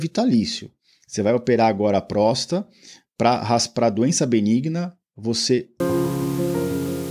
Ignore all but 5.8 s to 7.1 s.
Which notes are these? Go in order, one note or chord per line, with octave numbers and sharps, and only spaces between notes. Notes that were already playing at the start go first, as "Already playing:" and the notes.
Already playing: C#3 F3 C5
C#2
C#2
C#3
F3
F#2 A#4
C#3
F3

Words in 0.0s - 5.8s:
vitalício. Você vai operar agora a próstata para doença benigna, você